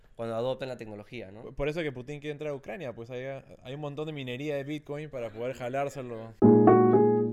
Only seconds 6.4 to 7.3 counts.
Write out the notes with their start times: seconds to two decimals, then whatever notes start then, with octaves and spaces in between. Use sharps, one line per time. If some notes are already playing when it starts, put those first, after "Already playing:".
6.42 A#2 G#3 D#4 G#4
6.67 F#4
6.93 G#4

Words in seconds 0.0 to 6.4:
cuando adopten la tecnología, ¿no? Por eso que Putin quiere entrar a Ucrania, pues hay, hay un montón de minería de Bitcoin para poder jalárselo.